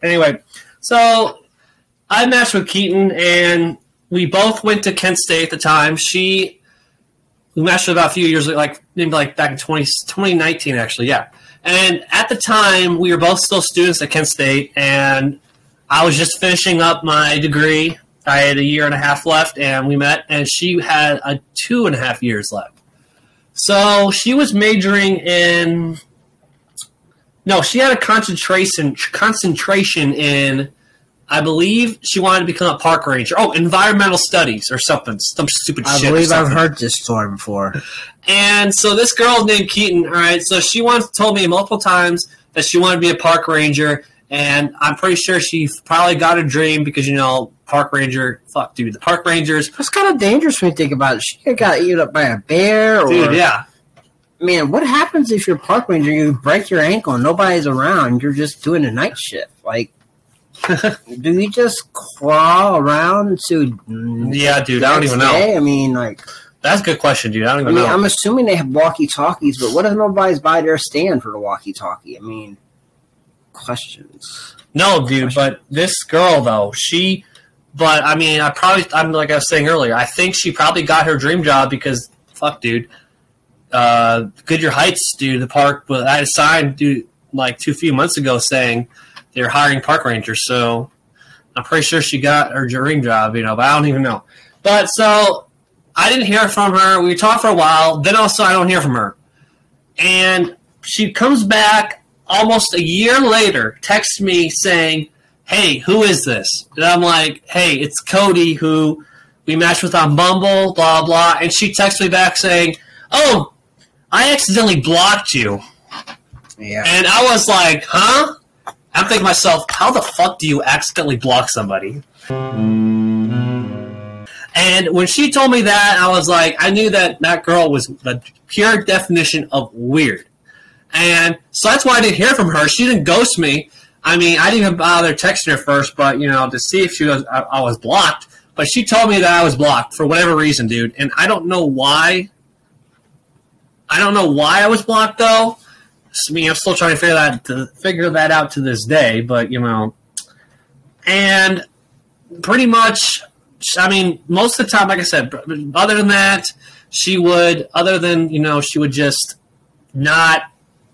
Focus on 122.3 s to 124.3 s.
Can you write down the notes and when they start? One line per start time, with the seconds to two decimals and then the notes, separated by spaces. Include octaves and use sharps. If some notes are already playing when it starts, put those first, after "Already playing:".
Already playing: C3
122.55 A2
123.28 B2
123.65 G#2